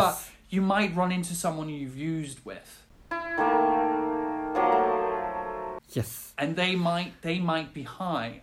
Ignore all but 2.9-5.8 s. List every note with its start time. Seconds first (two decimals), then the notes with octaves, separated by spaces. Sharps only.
3.11 E4
3.38 D#3 A3 A#3
4.55 F3 F#3 A#3
4.72 A3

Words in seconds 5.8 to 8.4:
yes and they might they might be high.